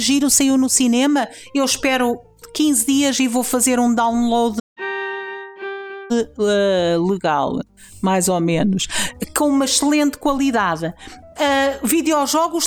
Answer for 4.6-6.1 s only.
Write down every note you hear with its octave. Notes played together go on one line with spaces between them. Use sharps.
G4 A#5
G4